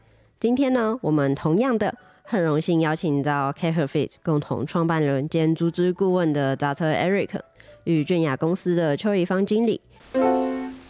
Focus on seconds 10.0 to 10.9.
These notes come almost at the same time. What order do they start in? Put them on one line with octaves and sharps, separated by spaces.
C4 F4 A4 F#4